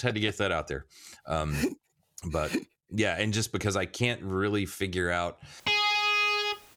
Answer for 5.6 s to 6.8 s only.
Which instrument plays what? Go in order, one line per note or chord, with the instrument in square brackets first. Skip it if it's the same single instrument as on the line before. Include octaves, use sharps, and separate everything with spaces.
[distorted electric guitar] G#4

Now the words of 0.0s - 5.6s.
had to get that out there. Um but yeah and just because i can't really figure out